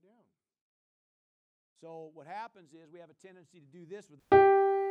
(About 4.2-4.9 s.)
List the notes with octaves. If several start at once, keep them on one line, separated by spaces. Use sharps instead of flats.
G4